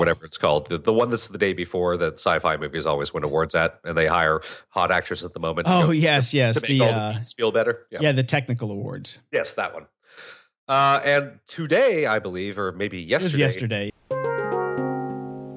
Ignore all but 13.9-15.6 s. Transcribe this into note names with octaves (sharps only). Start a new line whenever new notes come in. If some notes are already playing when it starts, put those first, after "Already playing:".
C#3 C5
A#4
G#4
G#3
F#4 A#4
C#3 C4
G#3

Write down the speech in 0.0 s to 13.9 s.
whatever it's called. The, the one that's the day before that sci-fi movies always win awards at, and they hire hot actors at the moment. to Oh go- yes, yes. The uh, the feel better. yeah, the technical awards. Yes, that one. Uh, and today, I believe, or maybe yesterday, yesterday.